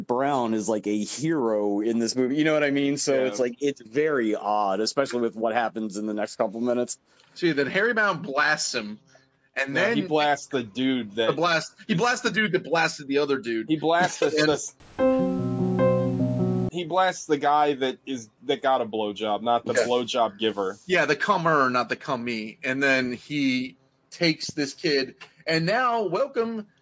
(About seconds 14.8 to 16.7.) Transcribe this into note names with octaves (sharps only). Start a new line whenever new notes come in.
C4 C5
F#3
B2
F#3
B2 C5
C4
B2
F#3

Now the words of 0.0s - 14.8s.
Brown is like a hero in this movie. You know what I mean? So Yeah. it's like it's very odd, especially with what happens in the next couple minutes. See, then Harry Brown blasts him, and No, then he blasts the dude that the blast. He blasts the dude that blasted the other dude. he blasts the, the